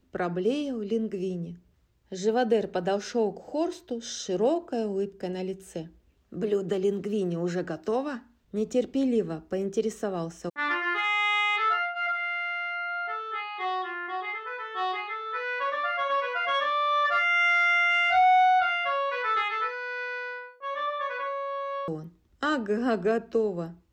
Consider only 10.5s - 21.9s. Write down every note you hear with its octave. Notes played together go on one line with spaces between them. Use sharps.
D4
F4
F4
G#4
A4
F5
F5
F5
A4
G#4
F#4
F4
F#4
G#4
A4
B4
A4
F#4
G#4
A4
B4
C#5
D5
F5
C#5
C#5
B4
F5
C#5
D5
D5
F5
F#5
F5
C#5
B4
A4
G#4
A4
B4
C#5
D5
D5
C#5
B4
C#5